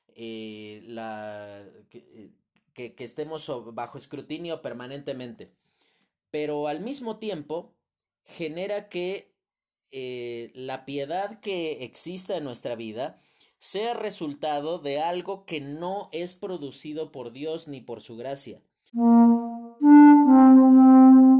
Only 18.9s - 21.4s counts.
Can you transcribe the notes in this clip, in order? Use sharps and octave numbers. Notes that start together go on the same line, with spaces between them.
A#3
D4
C4
C4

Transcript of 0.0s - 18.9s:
eh, la, que, que, estemos bajo escrutinio permanentemente, pero al mismo tiempo genera que eh, la piedad que exista en nuestra vida sea resultado de algo que no es producido por Dios ni por su gracia